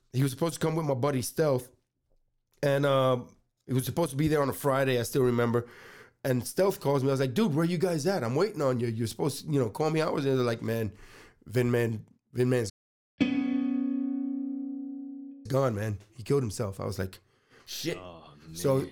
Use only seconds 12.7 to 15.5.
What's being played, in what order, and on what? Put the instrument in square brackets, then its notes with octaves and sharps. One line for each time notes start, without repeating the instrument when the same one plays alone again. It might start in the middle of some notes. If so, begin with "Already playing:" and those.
[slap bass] B3 C#4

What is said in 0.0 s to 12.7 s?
he was supposed to come with my buddy Stealth, and um, he was supposed to be there on a Friday. I still remember. And Stealth calls me. I was like, dude, where you guys at? I'm waiting on you. You're supposed to, you know, call me hours. And they're like, man, Vin Man, Vin Man's